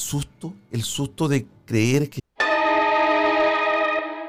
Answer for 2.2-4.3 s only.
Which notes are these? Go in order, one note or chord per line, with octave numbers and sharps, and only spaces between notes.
D#4 E4 G#4 D#5 A5